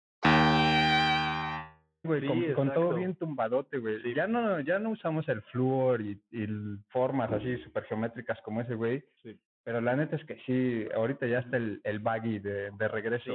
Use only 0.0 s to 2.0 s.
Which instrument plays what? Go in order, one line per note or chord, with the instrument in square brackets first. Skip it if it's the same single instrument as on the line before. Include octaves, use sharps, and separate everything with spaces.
[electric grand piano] D#2 [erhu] G5